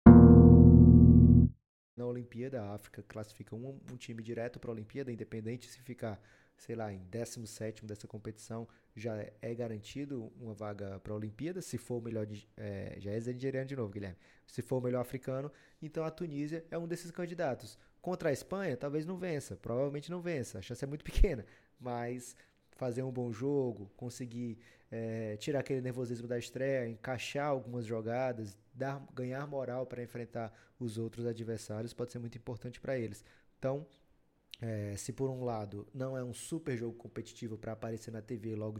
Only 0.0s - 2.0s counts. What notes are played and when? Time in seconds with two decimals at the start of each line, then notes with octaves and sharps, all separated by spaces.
0.06 E1 E2 A#2 A#3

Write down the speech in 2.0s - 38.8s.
na Olimpíada. A África classifica um, um time direto para a Olimpíada, independente se ficar sei lá, em 17 dessa competição, já é garantido uma vaga para a Olimpíada, se for o melhor, é, já é nigeriano de novo, Guilherme, se for o melhor africano, então a Tunísia é um desses candidatos. Contra a Espanha, talvez não vença, provavelmente não vença, a chance é muito pequena, mas fazer um bom jogo, conseguir é, tirar aquele nervosismo da estreia, encaixar algumas jogadas, dar, ganhar moral para enfrentar os outros adversários pode ser muito importante para eles. Então, é, se por um lado não é um super jogo competitivo para aparecer na TV logo